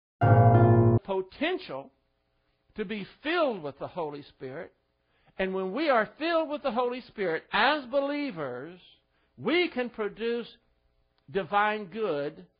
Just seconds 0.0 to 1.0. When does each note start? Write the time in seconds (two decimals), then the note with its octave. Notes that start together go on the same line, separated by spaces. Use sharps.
0.21 G#1 A#2 F5
0.54 F4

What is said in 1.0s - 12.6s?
potential to be filled with the Holy Spirit. And when we are filled with the Holy Spirit as believers, we can produce divine good,